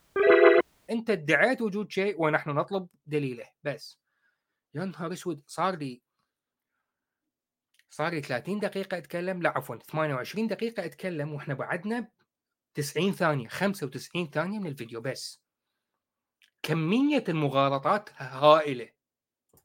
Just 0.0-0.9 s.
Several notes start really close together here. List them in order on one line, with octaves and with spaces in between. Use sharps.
G4 G#4 E5 B4 F4